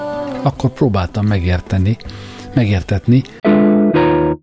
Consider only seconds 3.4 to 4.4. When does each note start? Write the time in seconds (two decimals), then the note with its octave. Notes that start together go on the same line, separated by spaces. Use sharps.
3.45 G#3 D4 F4 A4 B4 E5
3.93 D#2 D#4 F4 B4 C#5 A#5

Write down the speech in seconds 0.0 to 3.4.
Akkor próbáltam megérteni, megértetni,